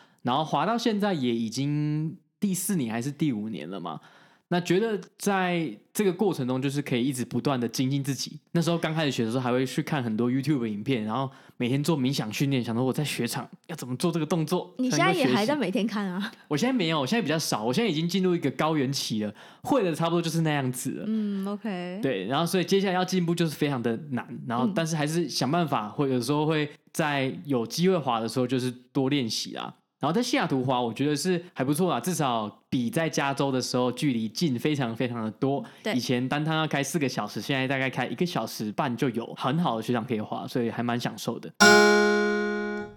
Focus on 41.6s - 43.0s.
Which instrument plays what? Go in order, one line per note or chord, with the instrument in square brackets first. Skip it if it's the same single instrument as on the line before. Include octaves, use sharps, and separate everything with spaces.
[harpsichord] G#3 F4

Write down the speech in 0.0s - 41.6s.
然后滑到现在也已经。第四年还是第五年了嘛？那觉得在这个过程中，就是可以一直不断的精进自己。那时候刚开始学的时候，还会去看很多 YouTube 的影片，然后每天做冥想训练，想说我在雪场要怎么做这个动作。你现在也还在每天看啊？我现在没有，我现在比较少。我现在已经进入一个高原期了，会的差不多就是那样子了。嗯，OK。对，然后所以接下来要进步就是非常的难，然后但是还是想办法，或有时候会在有机会滑的时候，就是多练习啊。然后在西雅图滑，我觉得是还不错啊，至少比在加州的时候距离近非常非常的多。对，以前单趟要开四个小时，现在大概开一个小时半就有很好的学长可以滑，所以还蛮享受的。